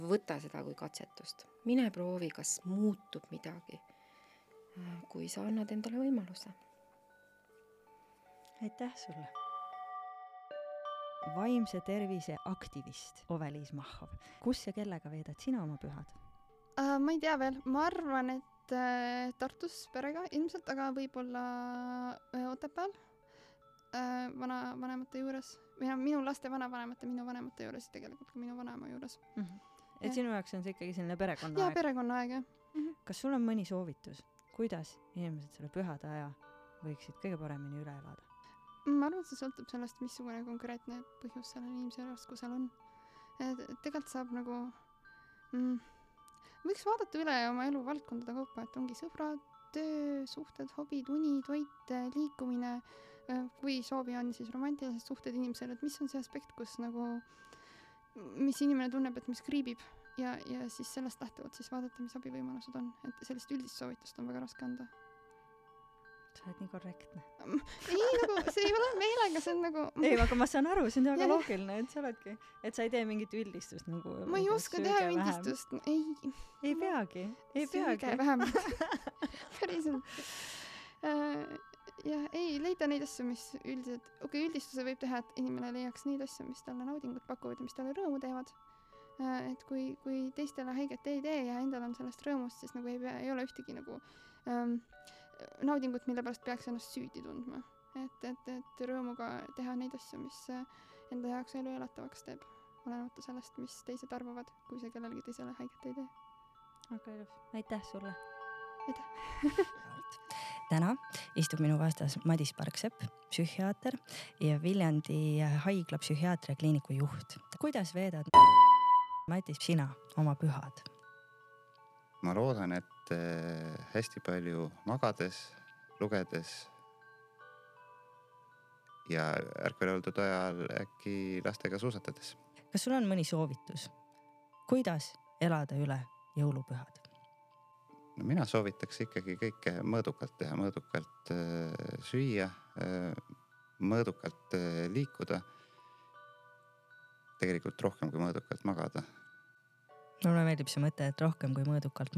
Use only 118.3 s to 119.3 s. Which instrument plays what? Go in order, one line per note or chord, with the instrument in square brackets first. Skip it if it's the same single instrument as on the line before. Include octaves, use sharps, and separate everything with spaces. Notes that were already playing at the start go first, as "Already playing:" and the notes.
[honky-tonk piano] B5